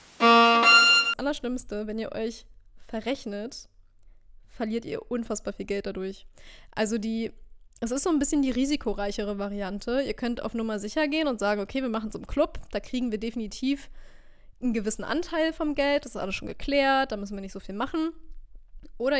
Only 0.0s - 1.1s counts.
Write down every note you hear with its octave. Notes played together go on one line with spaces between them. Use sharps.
A#3
F6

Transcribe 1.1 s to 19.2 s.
Allerschlimmste, wenn ihr euch verrechnet, verliert ihr unfassbar viel Geld dadurch. Also die es ist so ein bisschen die risikoreichere Variante. Ihr könnt auf Nummer sicher gehen und sagen, okay, wir machen es im Club, da kriegen wir definitiv einen gewissen Anteil vom Geld, das ist alles schon geklärt, da müssen wir nicht so viel machen. Oder